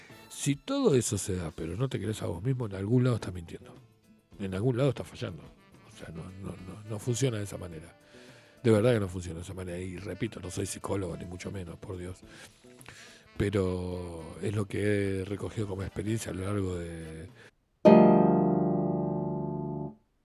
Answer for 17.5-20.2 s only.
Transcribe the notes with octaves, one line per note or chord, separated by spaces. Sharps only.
D2 F3 G3 A#4 D#5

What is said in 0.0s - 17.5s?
Si todo eso se da, pero no te querés a vos mismo, en algún lado estás mintiendo. En algún lado estás fallando. O sea, no, no, no, no funciona de esa manera. De verdad que no funciona de esa manera. Y repito, no soy psicólogo, ni mucho menos, por Dios. Pero es lo que he recogido como experiencia a lo largo de